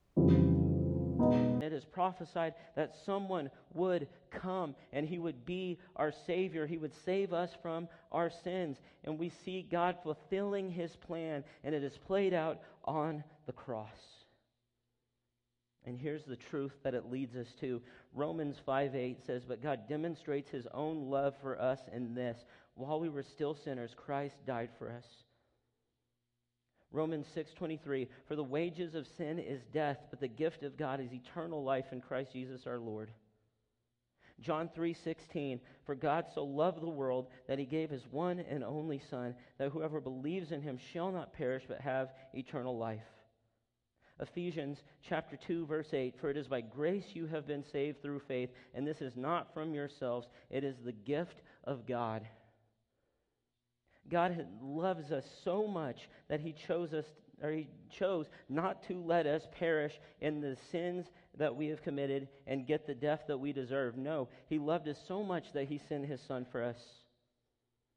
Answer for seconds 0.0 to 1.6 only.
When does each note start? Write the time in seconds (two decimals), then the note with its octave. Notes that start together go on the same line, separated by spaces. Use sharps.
0.16 F2 C#3 E3 G3
1.19 B2 G#3 B3 D#4